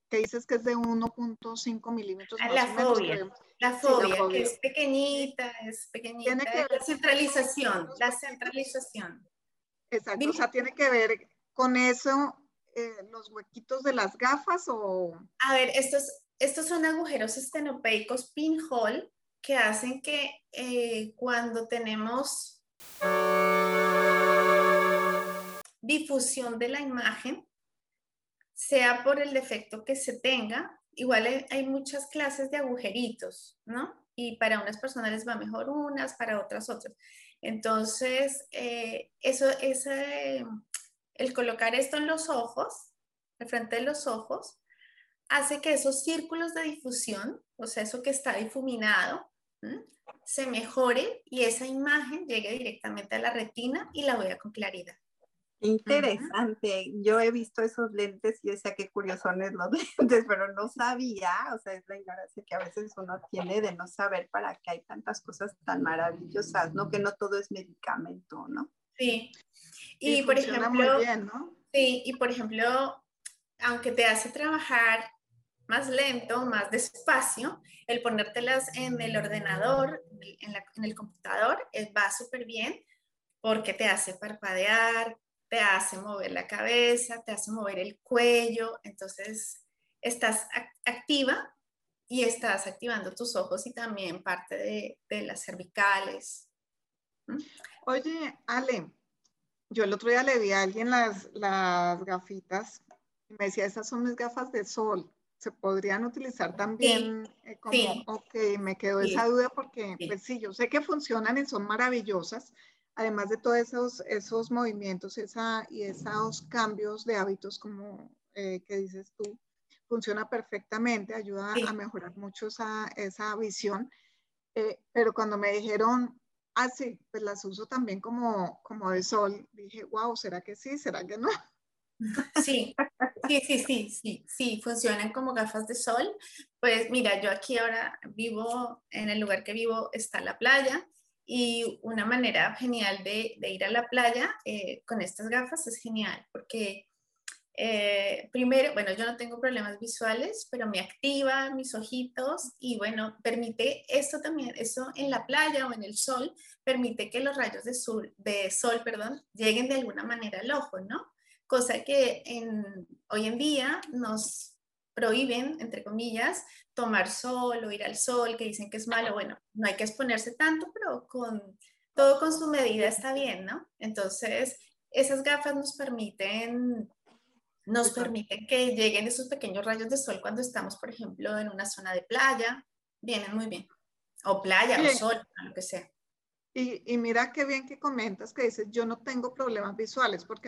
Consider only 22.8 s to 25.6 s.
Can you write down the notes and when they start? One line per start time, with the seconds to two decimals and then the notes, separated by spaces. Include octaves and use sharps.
23.02 F#3 A4 C#5 D5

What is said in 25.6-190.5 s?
difusión de la imagen, sea por el defecto que se tenga, igual hay muchas clases de agujeritos, ¿no? Y para unas personas les va mejor unas, para otras otras. Entonces, eh, eso, ese, el colocar esto en los ojos, al frente de los ojos, hace que esos círculos de difusión, o sea, eso que está difuminado, se mejore y esa imagen llegue directamente a la retina y la vea con claridad. Interesante. Yo he visto esos lentes y decía qué curiosones los lentes, pero no sabía, o sea, es la ignorancia que a veces uno tiene de no saber para qué hay tantas cosas tan maravillosas, ¿no? Que no todo es medicamento, ¿no? Sí. Y, por ejemplo, ¿no? sí, y por ejemplo, aunque te hace trabajar más lento, más despacio, el ponértelas en el ordenador, en, en el computador, eh, va súper bien porque te hace parpadear, te hace mover la cabeza, te hace mover el cuello, entonces estás activa y estás activando tus ojos y también parte de, las cervicales. ¿Mm? Oye, Ale, yo el otro día le vi a alguien las, las gafitas y me decía, esas son mis gafas de sol. ¿Se podrían utilizar también sí, eh, como, ok, me quedó esa duda porque, pues sí, yo sé que funcionan y son maravillosas, además de todos esos, esos movimientos esa, y esos cambios de hábitos como eh, que dices tú, funciona perfectamente, ayuda a mejorar mucho esa, esa visión. Eh, pero cuando me dijeron, ah, sí, pues las uso también como, como de sol, dije, wow, ¿será que sí? ¿Será que no? Sí, sí, sí, sí, sí, sí, funcionan como gafas de sol. Pues mira, yo aquí ahora vivo, en el lugar que vivo está la playa y una manera genial de, ir a la playa eh, con estas gafas es genial, porque eh, primero, bueno, yo no tengo problemas visuales, pero me activa mis ojitos y bueno, permite esto también, eso en la playa o en el sol, permite que los rayos de sol, de sol perdón, lleguen de alguna manera al ojo, ¿no? Cosa que hoy en día nos prohíben, entre comillas, tomar sol o ir al sol, que dicen que es malo. Bueno, no hay que exponerse tanto, pero con todo con su medida está bien, ¿no? Entonces, esas gafas nos permiten nos permiten que lleguen esos pequeños rayos de sol cuando estamos, por ejemplo, en una zona de playa. Vienen muy bien. O playa, o sol, lo que sea. Y, y, mira qué bien que comentas que dices, yo no tengo problemas visuales, porque